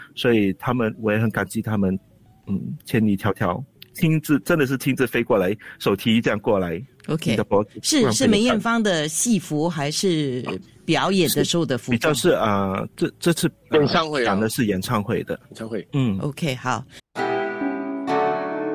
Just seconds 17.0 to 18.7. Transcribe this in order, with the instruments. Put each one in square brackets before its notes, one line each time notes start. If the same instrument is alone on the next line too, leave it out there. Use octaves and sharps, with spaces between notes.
[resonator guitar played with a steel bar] B2 G#3 B3 E4 G4
[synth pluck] C#4
[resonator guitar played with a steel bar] D3 F#3 A3 D4 F#4
[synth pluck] D#4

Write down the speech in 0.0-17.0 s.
所以他们我也很感激他们，嗯千里迢迢 亲自真的是亲自飞过来手提这样过来，OK。是是梅艳芳的戏服还是？表演的时候的服装？比较是啊，这这次演唱会讲的是演唱会的。演唱会，嗯，OK 好，